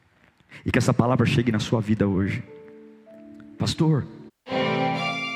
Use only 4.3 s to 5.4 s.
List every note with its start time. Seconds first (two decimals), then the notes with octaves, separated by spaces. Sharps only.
4.48 A2 C3 E3 G3 C4
4.94 F5 D6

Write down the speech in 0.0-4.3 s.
E que essa palavra chegue na sua vida hoje. Pastor,